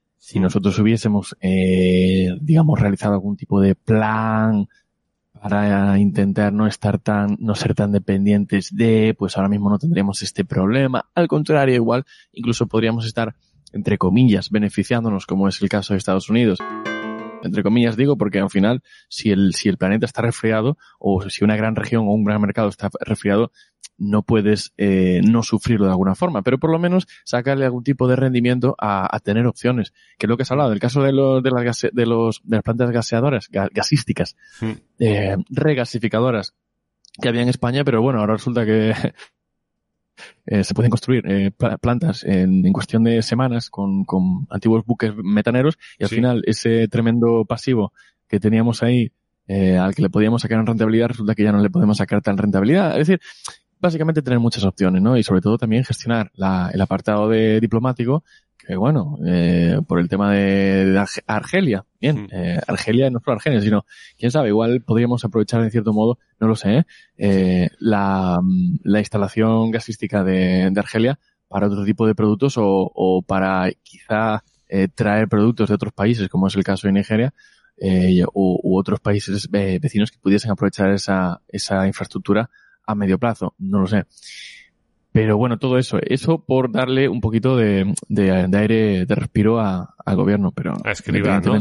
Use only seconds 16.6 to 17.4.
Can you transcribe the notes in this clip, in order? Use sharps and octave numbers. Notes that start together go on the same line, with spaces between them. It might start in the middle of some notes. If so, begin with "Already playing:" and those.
Already playing: A3 F#4 G#4
A2
A2 C5 D5
A3
A#3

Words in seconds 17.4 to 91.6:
Entre comillas digo porque al final, si el, si el planeta está resfriado, o si una gran región o un gran mercado está resfriado, no puedes eh, no sufrirlo de alguna forma, pero por lo menos sacarle algún tipo de rendimiento a, a tener opciones, que es lo que has hablado, el caso de, los de, las, gase- de, los, de las plantas gaseadoras, ga- gasísticas, Mm. eh, regasificadoras que había en España, pero bueno, ahora resulta que eh, se pueden construir eh, pla- plantas en, en cuestión de semanas con, con antiguos buques metaneros y al Sí. final ese tremendo pasivo que teníamos ahí eh, al que le podíamos sacar en rentabilidad resulta que ya no le podemos sacar tan rentabilidad. Es decir, básicamente tener muchas opciones, ¿no? Y sobre todo también gestionar la- el apartado de diplomático que bueno, eh, por el tema de, de Arge- Argelia. Bien, Mm. eh, Argelia no solo Argelia, sino, quién sabe, igual podríamos aprovechar en cierto modo, no lo sé, ¿eh? Eh, la, mm, la instalación gasística de, de Argelia para otro tipo de productos o, o para quizá eh, traer productos de otros países, como es el caso de Nigeria, eh, u, u otros países vecinos que pudiesen aprovechar esa, esa infraestructura a medio plazo, no lo sé. Pero bueno, todo eso, eso por darle un poquito de, de, de aire de respiro a- al gobierno, pero A escribir, ¿no?